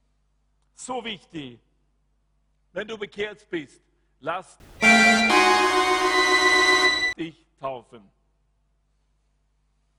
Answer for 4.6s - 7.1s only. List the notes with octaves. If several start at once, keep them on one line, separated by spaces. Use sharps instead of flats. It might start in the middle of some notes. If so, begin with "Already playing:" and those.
A3 F5 G5 B6 D7
D#4 F#4 F#5 G#5 C6
F#5
B6